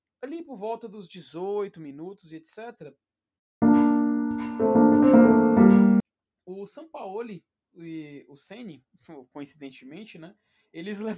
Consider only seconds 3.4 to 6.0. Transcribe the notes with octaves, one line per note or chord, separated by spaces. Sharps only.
A#3 D4
A3 C4
A#3 D4
D4
C4
A#3
A3 C4
G3 A#3